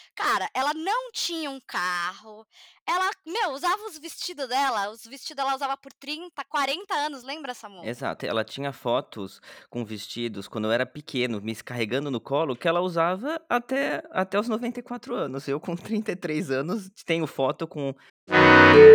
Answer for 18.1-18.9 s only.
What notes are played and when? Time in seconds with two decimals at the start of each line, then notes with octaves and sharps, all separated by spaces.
18.30 F#2 D#3 F#3 B3
18.74 A4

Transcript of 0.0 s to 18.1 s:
Cara, ela não tinha um carro. Ela, meu, usava os vestidos dela. Os vestidos ela usava por 30, 40 anos, lembra, Samu? Exato. Ela tinha fotos com vestidos quando eu era pequeno, me carregando no colo, que ela usava até, até os 94 anos. Eu, com 33 anos, tenho foto com